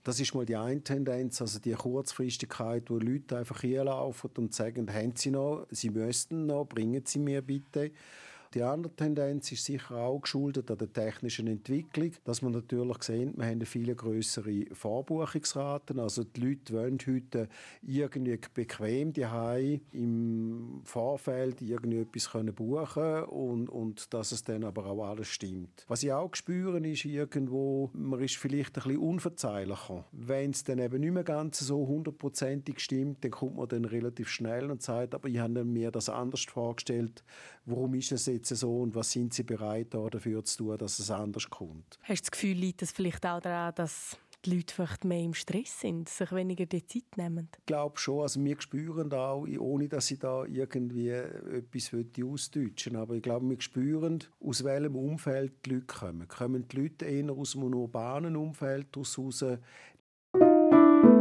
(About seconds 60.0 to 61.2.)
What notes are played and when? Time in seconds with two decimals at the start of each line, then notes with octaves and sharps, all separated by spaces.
60.34 F#4
60.41 D#4 F4
60.72 D4 E4
61.03 A3 B3